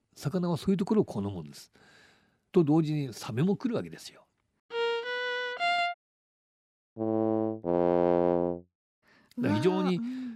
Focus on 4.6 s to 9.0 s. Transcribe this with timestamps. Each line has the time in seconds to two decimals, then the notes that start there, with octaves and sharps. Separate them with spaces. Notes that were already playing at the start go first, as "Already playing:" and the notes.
4.72 A#4
5.05 B4
5.59 F5
6.98 A2
7.65 F2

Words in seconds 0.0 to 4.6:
魚はそういうところを好むんです。と同時にサメも来るわけですよ。